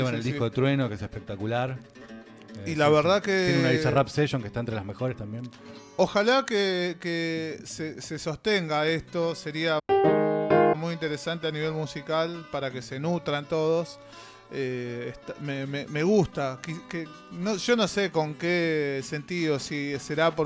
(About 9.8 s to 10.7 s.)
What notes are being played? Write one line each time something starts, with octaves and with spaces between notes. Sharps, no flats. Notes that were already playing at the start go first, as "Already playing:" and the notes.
G4
D#3 G#3 D#4
D#3 G#3 F4